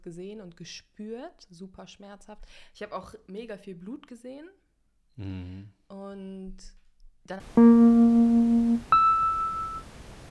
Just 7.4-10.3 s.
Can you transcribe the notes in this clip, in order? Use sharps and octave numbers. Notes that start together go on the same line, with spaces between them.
A#3
E6